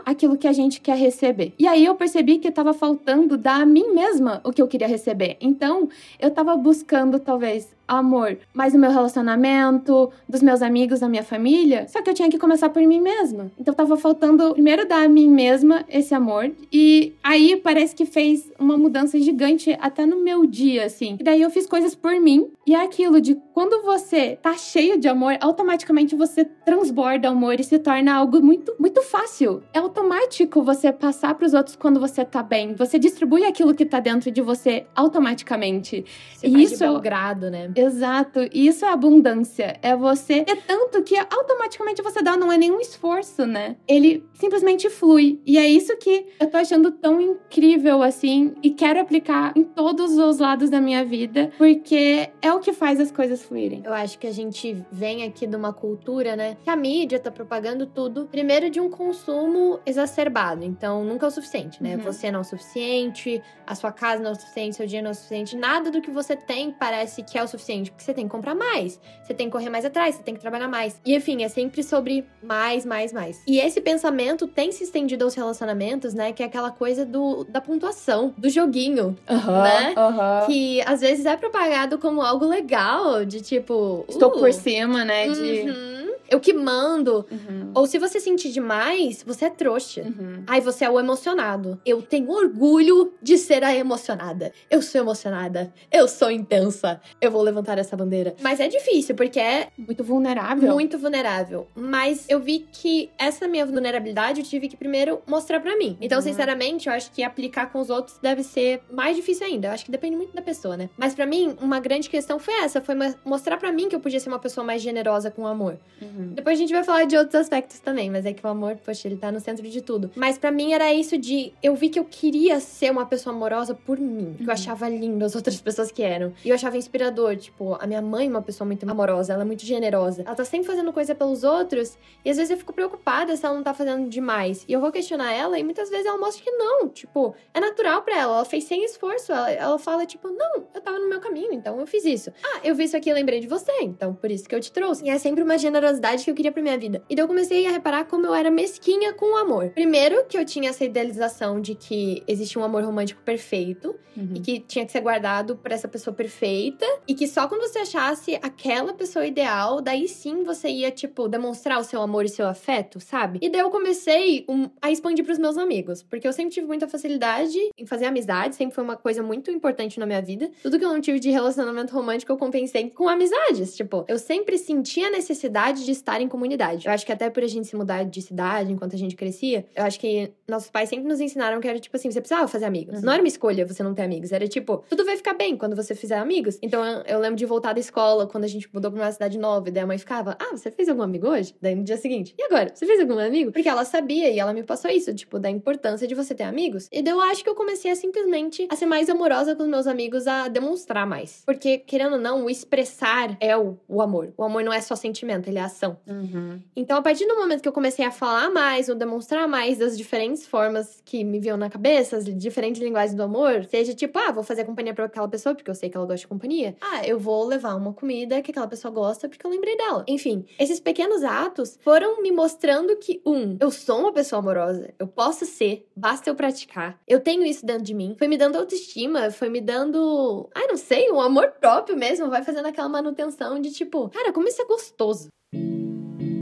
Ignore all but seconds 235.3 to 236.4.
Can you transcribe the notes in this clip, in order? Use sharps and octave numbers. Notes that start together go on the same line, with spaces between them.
D3 F3 A3 C#4 E4
D3 F3 A3 C#4 E4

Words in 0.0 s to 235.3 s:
aquilo que a gente quer receber. E aí eu percebi que tava faltando dar a mim mesma o que eu queria receber. Então, eu tava buscando talvez amor mais no meu relacionamento, dos meus amigos, da minha família. Só que eu tinha que começar por mim mesma. Então tava faltando primeiro dar a mim mesma esse amor. E aí parece que fez uma mudança gigante até no meu dia, assim. E daí eu fiz coisas por mim. E é aquilo de quando você tá cheio de amor, automaticamente você transborda amor e se torna algo muito, muito fácil. É automático você passar para os outros quando você tá bem. Você distribui aquilo que tá dentro de você automaticamente. Você e isso é o grado, né? Exato. E isso é abundância. É você. É tanto que automaticamente você dá, não é nenhum esforço, né? Ele simplesmente flui. E é isso que eu tô achando tão incrível assim e quero aplicar em todos os lados da minha vida, porque é o que faz as coisas fluírem. Eu acho que a gente vem aqui de uma cultura, né? Que a mídia tá propagando tudo, primeiro de um consumo exacerbado. Então, nunca é o suficiente, né? Uhum. Você não é o suficiente, a sua casa não é o suficiente, seu dia não é o suficiente. Nada do que você tem parece que é o suficiente, porque você tem que comprar mais, você tem que correr mais atrás, você tem que trabalhar mais. E enfim, é sempre sobre mais, mais, mais. E esse pensamento tem se estendido aos relacionamentos, né? Que é aquela coisa do, da pontuação, do joguinho, uhum, né? Uhum. Que às vezes é propagado como algo legal, de tipo. Estou uh, por cima, né? De. Uhum eu que mando. Uhum. Ou se você sentir demais, você é trouxa. Uhum. Aí você é o emocionado. Eu tenho orgulho de ser a emocionada. Eu sou emocionada. Eu sou intensa. Eu vou levantar essa bandeira. Mas é difícil, porque é. Muito vulnerável. Muito vulnerável. Mas eu vi que essa minha vulnerabilidade eu tive que primeiro mostrar para mim. Então, uhum. sinceramente, eu acho que aplicar com os outros deve ser mais difícil ainda. Eu acho que depende muito da pessoa, né? Mas para mim, uma grande questão foi essa: foi mostrar para mim que eu podia ser uma pessoa mais generosa com o amor. Uhum. Uhum. Depois a gente vai falar de outros aspectos também, mas é que o amor, poxa, ele tá no centro de tudo. Mas para mim era isso de. Eu vi que eu queria ser uma pessoa amorosa por mim. Que eu uhum. achava lindo as outras pessoas que eram. E eu achava inspirador. Tipo, a minha mãe é uma pessoa muito amorosa, ela é muito generosa. Ela tá sempre fazendo coisa pelos outros. E às vezes eu fico preocupada se ela não tá fazendo demais. E eu vou questionar ela e muitas vezes ela mostra que não. Tipo, é natural para ela. Ela fez sem esforço. Ela, ela fala, tipo, não, eu tava no meu caminho, então eu fiz isso. Ah, eu vi isso aqui e lembrei de você, então por isso que eu te trouxe. E é sempre uma generosidade que eu queria pra minha vida. E daí eu comecei a reparar como eu era mesquinha com o amor. Primeiro, que eu tinha essa idealização de que existia um amor romântico perfeito uhum. e que tinha que ser guardado por essa pessoa perfeita e que só quando você achasse aquela pessoa ideal, daí sim você ia, tipo, demonstrar o seu amor e seu afeto, sabe? E daí eu comecei um, a expandir pros meus amigos, porque eu sempre tive muita facilidade em fazer amizade, sempre foi uma coisa muito importante na minha vida. Tudo que eu não tive de relacionamento romântico eu compensei com amizades, tipo, eu sempre sentia a necessidade de estar em comunidade. Eu acho que até por a gente se mudar de cidade enquanto a gente crescia, eu acho que nossos pais sempre nos ensinaram que era tipo assim, você precisava fazer amigos. Uhum. Não era uma escolha você não ter amigos, era tipo, tudo vai ficar bem quando você fizer amigos. Então eu, eu lembro de voltar da escola quando a gente mudou pra uma cidade nova e daí a mãe ficava, ah, você fez algum amigo hoje? Daí no dia seguinte, e agora? Você fez algum amigo? Porque ela sabia e ela me passou isso, tipo, da importância de você ter amigos. E daí eu acho que eu comecei a simplesmente a ser mais amorosa com os meus amigos, a demonstrar mais. Porque, querendo ou não, o expressar é o, o amor. O amor não é só sentimento, ele é ação. Uhum. Então, a partir do momento que eu comecei a falar mais ou demonstrar mais das diferentes formas que me viam na cabeça, as diferentes linguagens do amor, seja tipo, ah, vou fazer companhia pra aquela pessoa porque eu sei que ela gosta de companhia. Ah, eu vou levar uma comida que aquela pessoa gosta porque eu lembrei dela. Enfim, esses pequenos atos foram me mostrando que, um, eu sou uma pessoa amorosa, eu posso ser, basta eu praticar. Eu tenho isso dentro de mim. Foi me dando autoestima, foi me dando, ai, não sei, um amor próprio mesmo, vai fazendo aquela manutenção de tipo, cara, como isso é gostoso.